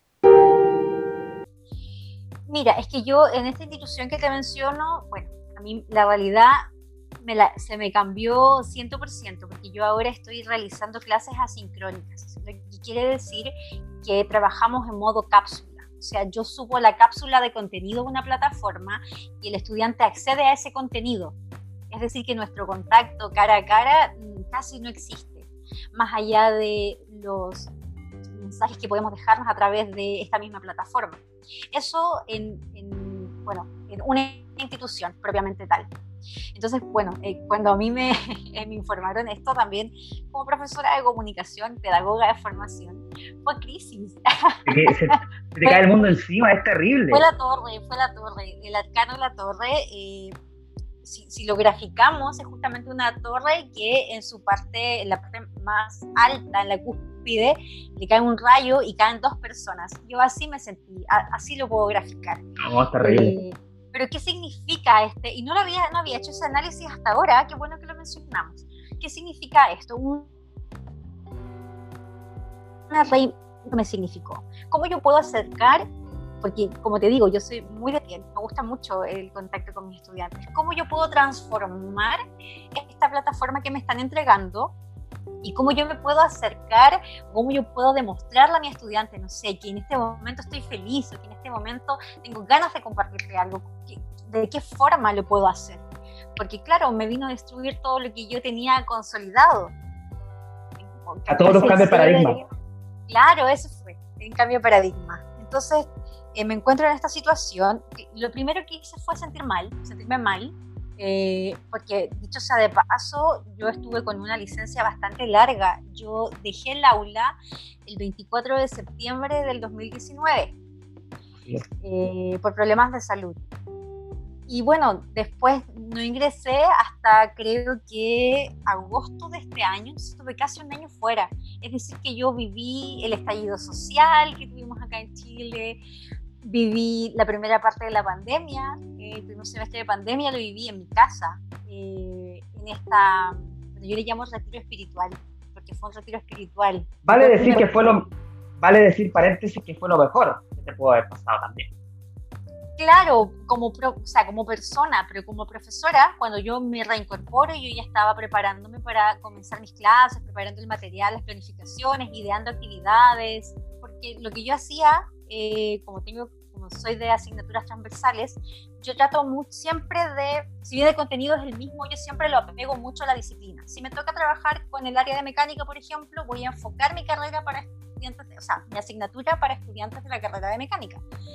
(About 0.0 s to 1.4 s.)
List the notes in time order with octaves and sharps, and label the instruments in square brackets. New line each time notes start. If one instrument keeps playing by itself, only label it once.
[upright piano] G4 A#4